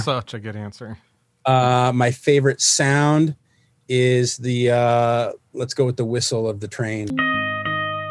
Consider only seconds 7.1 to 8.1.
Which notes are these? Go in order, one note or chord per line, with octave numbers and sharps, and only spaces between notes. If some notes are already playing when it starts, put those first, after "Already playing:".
Already playing: D#3 C4
D#5
G#2
D#3 D#5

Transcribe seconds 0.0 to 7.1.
Such a good answer. Uh, my favorite sound is the uh, let's go with the whistle of the train.